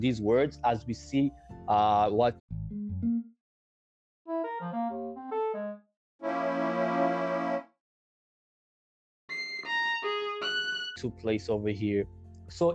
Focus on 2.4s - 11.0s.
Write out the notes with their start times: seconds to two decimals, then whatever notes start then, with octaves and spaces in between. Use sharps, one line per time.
2.51 G#1
2.71 G#3
2.89 F#2
3.03 A#3
4.28 E4
4.44 A#4
4.60 F3
4.73 A#3
4.90 D#2
5.16 C4
5.31 A4
5.54 G#3
6.22 F3 A#3 C#4 E4
9.30 C7
9.66 A#5
10.03 G#4
10.42 F#6